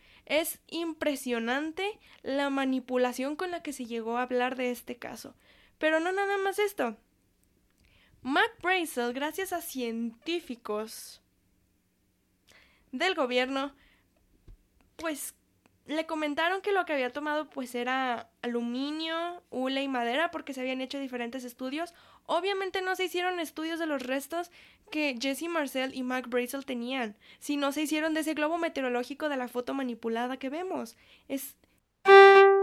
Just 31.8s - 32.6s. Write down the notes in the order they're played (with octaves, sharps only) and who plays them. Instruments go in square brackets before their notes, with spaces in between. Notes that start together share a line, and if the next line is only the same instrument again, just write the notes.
[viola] G4